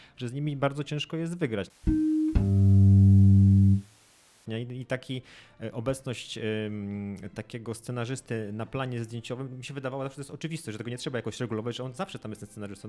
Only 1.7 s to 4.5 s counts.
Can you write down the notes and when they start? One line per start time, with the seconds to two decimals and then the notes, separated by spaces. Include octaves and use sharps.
1.87 D#4
2.35 G2